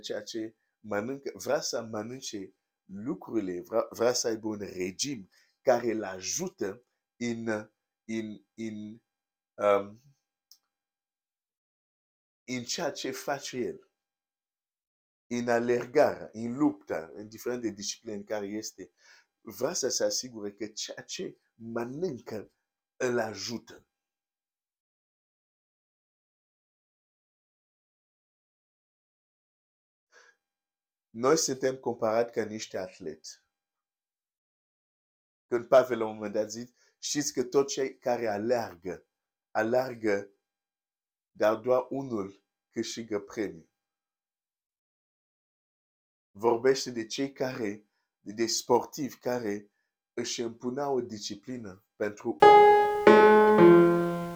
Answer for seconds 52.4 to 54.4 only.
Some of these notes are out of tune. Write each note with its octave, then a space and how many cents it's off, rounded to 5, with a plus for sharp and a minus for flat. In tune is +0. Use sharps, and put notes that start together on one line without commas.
G#4 +0
G#3 +45
F3 -25